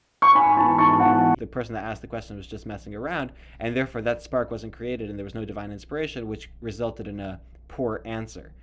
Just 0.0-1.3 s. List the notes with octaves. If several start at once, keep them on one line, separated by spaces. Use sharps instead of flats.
C#6
G#2 G#5 B5
E3 B3 A5 C#6
G#2 A5 C#6
E3 B3 F#5 A5